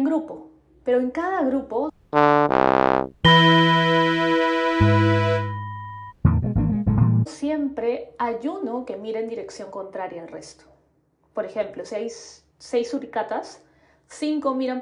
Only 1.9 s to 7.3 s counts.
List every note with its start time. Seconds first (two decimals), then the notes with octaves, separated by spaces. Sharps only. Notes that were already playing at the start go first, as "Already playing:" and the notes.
2.13 D3
2.49 C2
3.25 E3 E4 B4 B5 A#6 G7
4.81 G#2
6.24 E2 A2 D3 D#3
6.42 B2 F#3 G#3
6.55 G#1 E3 A#3 D4
6.70 A#2 G#3 A#3
6.86 F#1 A2 G#3 A3
7.00 A2 E3 G3 G#3